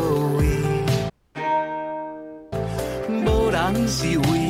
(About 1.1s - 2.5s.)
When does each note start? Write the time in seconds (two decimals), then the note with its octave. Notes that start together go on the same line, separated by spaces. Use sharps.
1.35 D#3 A#3 D#4 G4 A4 A#4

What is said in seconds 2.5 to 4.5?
无人是为